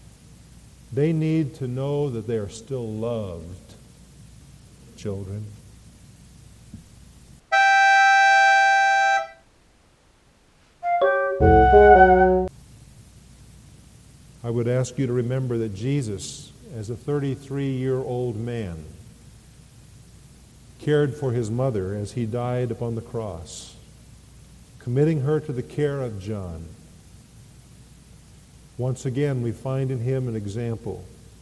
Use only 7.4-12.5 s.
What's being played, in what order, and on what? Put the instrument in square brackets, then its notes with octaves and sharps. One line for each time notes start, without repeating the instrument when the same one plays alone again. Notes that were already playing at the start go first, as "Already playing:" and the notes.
[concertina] E5 G5
[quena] F5
[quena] G4 [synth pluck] C#5
[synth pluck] C2 F2 [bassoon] A2 [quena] F#5
[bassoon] G#3
F#3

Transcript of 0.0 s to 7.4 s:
They need to know that they are still loved, children.